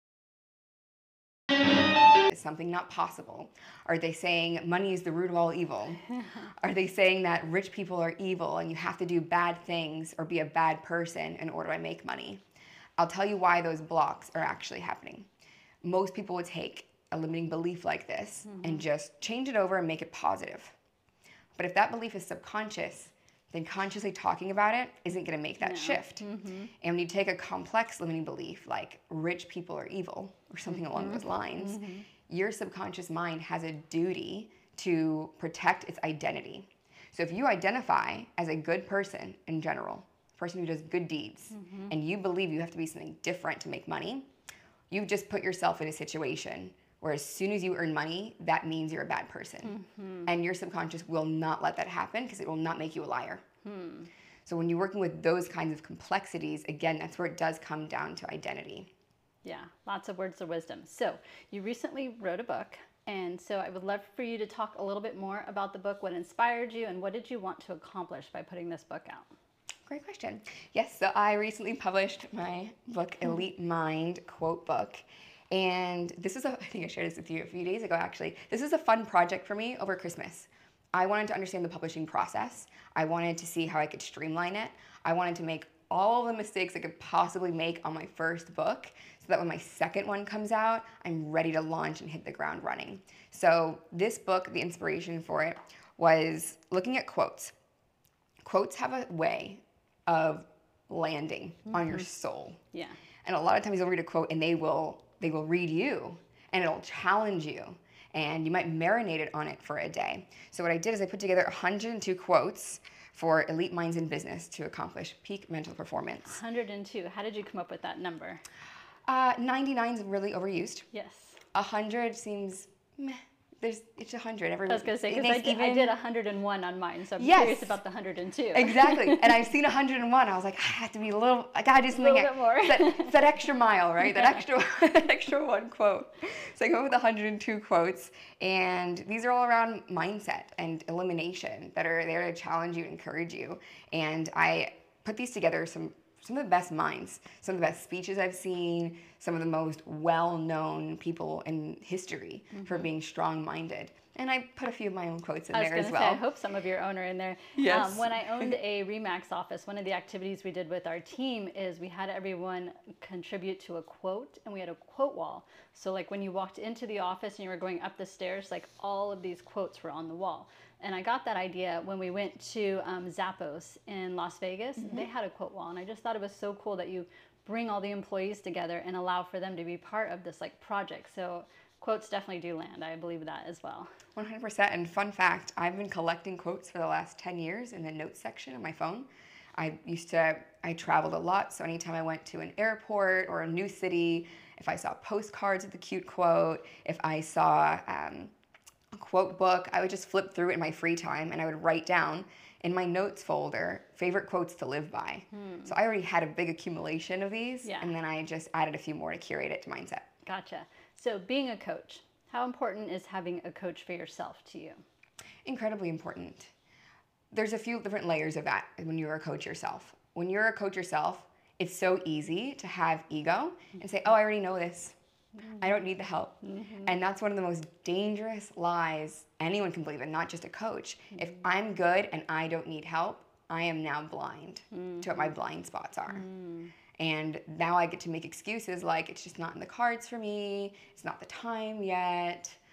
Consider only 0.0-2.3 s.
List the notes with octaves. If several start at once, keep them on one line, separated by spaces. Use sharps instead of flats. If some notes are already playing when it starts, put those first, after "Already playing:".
C#4
G2 D#4
D#5
A5
G4